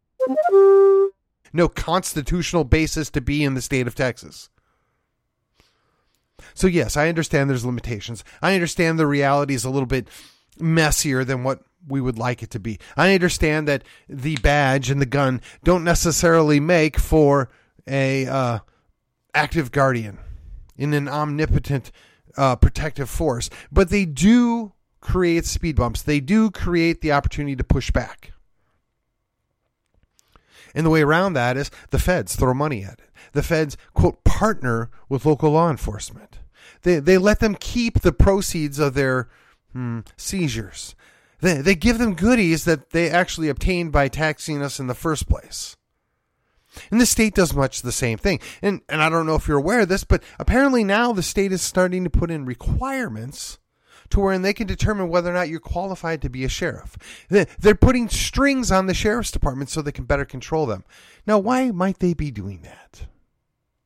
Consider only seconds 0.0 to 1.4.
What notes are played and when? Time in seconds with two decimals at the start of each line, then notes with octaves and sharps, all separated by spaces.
0.20 C5
0.28 C4
0.35 D#5
0.43 F5
0.51 G4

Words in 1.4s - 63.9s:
no constitutional basis to be in the state of Texas. So, yes, I understand there's limitations. I understand the reality is a little bit messier than what we would like it to be. I understand that the badge and the gun don't necessarily make for a uh, active guardian in an omnipotent uh, protective force, but they do create speed bumps. They do create the opportunity to push back. And the way around that is the feds throw money at it. The feds, quote, partner with local law enforcement. They, they let them keep the proceeds of their hmm, seizures. They, they give them goodies that they actually obtained by taxing us in the first place. And the state does much the same thing. And, and I don't know if you're aware of this, but apparently now the state is starting to put in requirements to where they can determine whether or not you're qualified to be a sheriff. They're putting strings on the sheriff's department so they can better control them. Now, why might they be doing that?